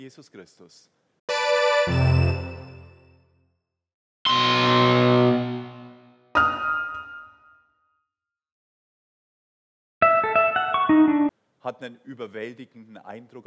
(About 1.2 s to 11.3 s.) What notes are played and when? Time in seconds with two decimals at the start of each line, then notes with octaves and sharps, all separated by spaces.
1.29 B4 D5 A5 A6 D7
1.87 F2 C3 E7
4.26 B2 C6
6.35 D#6 F6
10.02 E5
10.24 A4
10.36 E5
10.56 F#5
10.74 C#6
10.89 D#4
11.08 D4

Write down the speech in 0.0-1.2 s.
Jesus Christus,